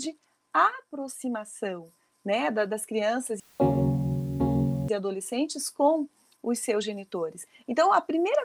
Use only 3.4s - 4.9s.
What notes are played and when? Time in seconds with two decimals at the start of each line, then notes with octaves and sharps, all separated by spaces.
3.60 D#2 C#3 F#3 A#3 C#4
4.40 D#2 C#3 F#3 A#3 C#4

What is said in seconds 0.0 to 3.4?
de aproximação né, das crianças